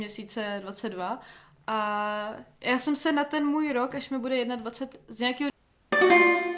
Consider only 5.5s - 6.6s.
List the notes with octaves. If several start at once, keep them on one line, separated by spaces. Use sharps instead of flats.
D5
F#4
F4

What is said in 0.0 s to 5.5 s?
měsíce 22 a já jsem se na ten můj rok, až mi bude 21, z nějakého